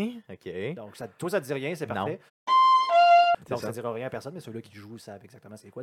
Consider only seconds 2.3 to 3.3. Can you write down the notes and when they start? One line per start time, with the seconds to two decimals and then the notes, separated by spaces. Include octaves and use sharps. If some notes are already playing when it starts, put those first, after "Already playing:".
2.48 C6
2.92 F5